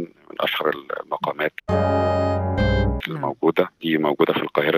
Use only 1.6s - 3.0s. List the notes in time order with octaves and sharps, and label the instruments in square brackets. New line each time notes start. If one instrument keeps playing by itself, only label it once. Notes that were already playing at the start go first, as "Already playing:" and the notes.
[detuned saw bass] F#2 [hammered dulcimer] C#3 G3 G#3 [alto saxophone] D#5
[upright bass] B1 G#3 [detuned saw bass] G2 [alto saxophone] C5